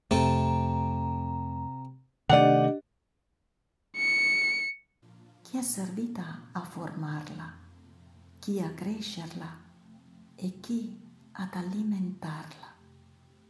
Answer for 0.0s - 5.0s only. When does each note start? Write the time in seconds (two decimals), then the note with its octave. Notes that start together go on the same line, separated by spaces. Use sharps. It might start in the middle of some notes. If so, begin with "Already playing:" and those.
0.11 F2 C3 A3 C4 A4 A#5
2.29 C3 D#3 A3 D4 G4 D5 D#5 F#5
3.97 C#7